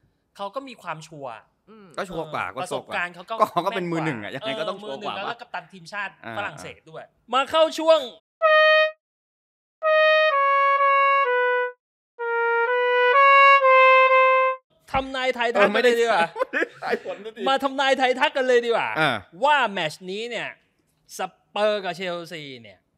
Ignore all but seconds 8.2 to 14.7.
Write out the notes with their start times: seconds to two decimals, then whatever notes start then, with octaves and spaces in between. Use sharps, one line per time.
8.44 D#5
9.84 D#5
10.31 C#5
10.78 C#5
11.25 B4
12.20 A#4
12.67 B4
13.13 C#5
13.61 C5
14.09 C5